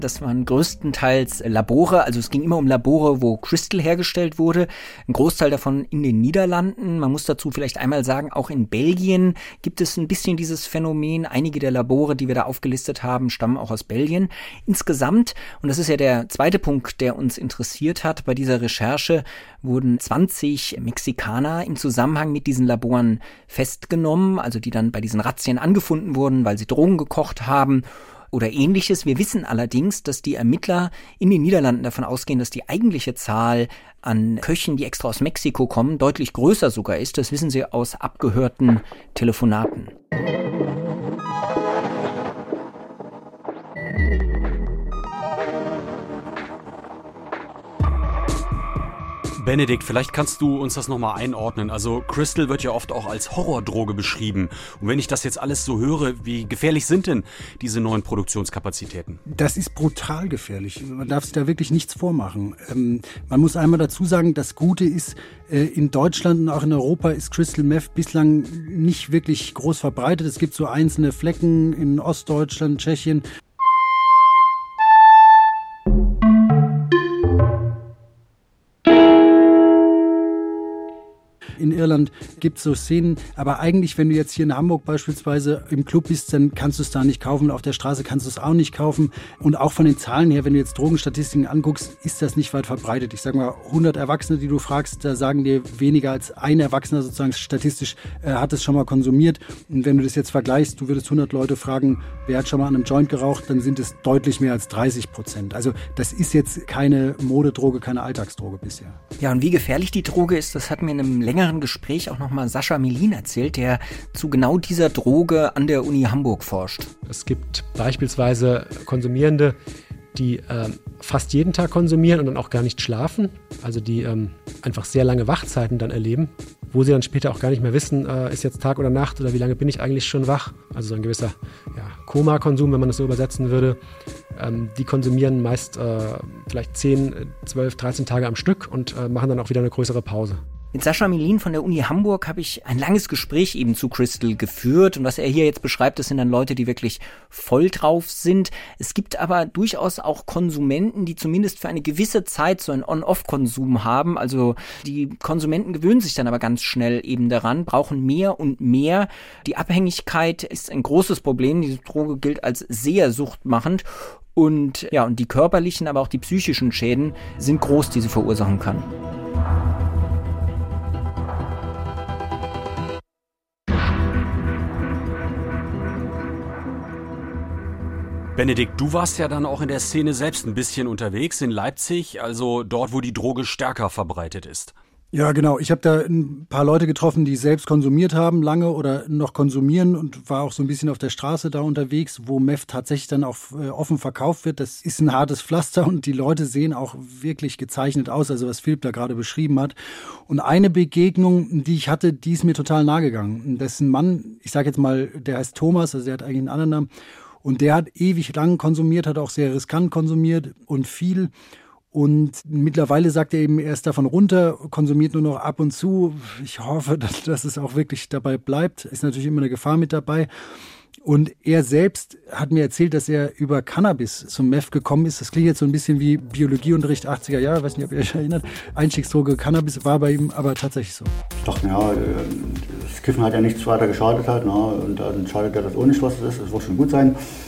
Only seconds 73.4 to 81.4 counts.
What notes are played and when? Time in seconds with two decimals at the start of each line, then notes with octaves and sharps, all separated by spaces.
73.61 C6
74.80 A5
75.87 E1
76.22 A3
76.50 D3
76.92 F4
77.23 F2
77.39 A#2
78.87 E4 G#4 A#4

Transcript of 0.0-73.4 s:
Das waren größtenteils Labore, also es ging immer um Labore, wo Crystal hergestellt wurde. Ein Großteil davon in den Niederlanden. Man muss dazu vielleicht einmal sagen, auch in Belgien gibt es ein bisschen dieses Phänomen. Einige der Labore, die wir da aufgelistet haben, stammen auch aus Belgien. Insgesamt, und das ist ja der zweite Punkt, der uns interessiert hat bei dieser Recherche, wurden 20 Mexikaner im Zusammenhang mit diesen Laboren festgenommen, also die dann bei diesen Razzien angefunden wurden, weil sie Drogen gekocht haben. oder ähnliches. Wir wissen allerdings, dass die Ermittler in den Niederlanden davon ausgehen, dass die eigentliche Zahl an Köchen, die extra aus Mexiko kommen, deutlich größer sogar ist. Das wissen sie aus abgehörten Telefonaten. Benedikt, vielleicht kannst du uns das nochmal einordnen. Also Crystal wird ja oft auch als Horrordroge beschrieben. Und wenn ich das jetzt alles so höre, wie gefährlich sind denn diese neuen Produktionskapazitäten? Das ist brutal gefährlich. Man darf sich da wirklich nichts vormachen. Ähm, man muss einmal dazu sagen, das Gute ist, äh, in Deutschland und auch in Europa ist Crystal Meth bislang nicht wirklich groß verbreitet. Es gibt so einzelne Flecken in Ostdeutschland, Tschechien,